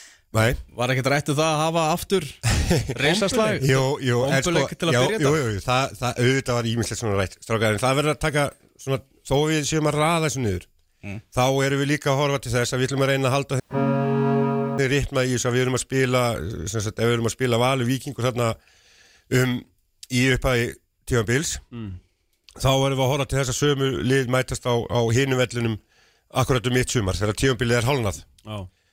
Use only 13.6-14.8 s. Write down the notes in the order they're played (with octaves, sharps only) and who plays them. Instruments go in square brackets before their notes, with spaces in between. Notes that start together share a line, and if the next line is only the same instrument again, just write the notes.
[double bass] C#3 A#3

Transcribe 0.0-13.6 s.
Nei. Var ekkert rættu það að hafa aftur risa slag Jú, jú, sko, Ombuleik til að já, byrja jú, þetta. jú, það, það auðvitað var ímislegt svona rætt. Strákar, en það verður að taka svona, þó við séum að raða þessu niður þá erum við líka að horfa til þess að við ætlum að reyna að halda